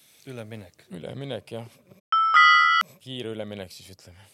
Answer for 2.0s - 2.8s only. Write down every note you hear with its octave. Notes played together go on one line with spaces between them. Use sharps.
E6
D#6 F6 B6